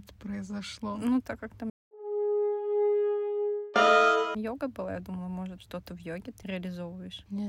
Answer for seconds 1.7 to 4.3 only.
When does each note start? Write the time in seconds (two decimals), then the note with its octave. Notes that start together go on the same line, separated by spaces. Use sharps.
1.94 G#4
3.76 E4 A4 D#5 F5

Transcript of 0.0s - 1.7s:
это произошло. Ну, так как там